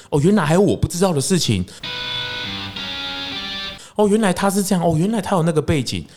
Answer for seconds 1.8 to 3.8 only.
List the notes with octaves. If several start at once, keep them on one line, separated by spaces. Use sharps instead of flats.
D#4 B4
G2
C#4 A#4
G4 D5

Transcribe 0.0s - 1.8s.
哦，原来还有我不知道的事情。